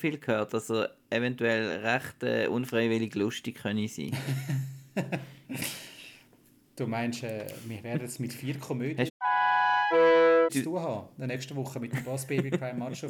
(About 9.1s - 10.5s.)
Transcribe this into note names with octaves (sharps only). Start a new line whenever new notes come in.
F#5 G#5 B5
E4 B4